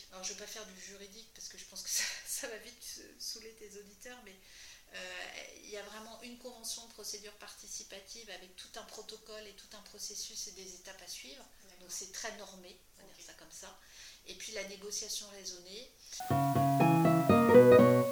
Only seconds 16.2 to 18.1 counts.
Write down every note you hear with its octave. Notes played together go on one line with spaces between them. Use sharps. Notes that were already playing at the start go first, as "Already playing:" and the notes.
Already playing: F#5
C#3
C#3
E3 G#5
C#3 E5
A#3 D#5
A#4
B2 B4
D#5
B2 C#5